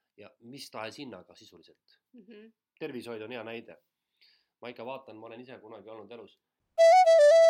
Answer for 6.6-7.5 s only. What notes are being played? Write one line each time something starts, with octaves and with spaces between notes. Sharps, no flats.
E5
F#5
E5
D5
E5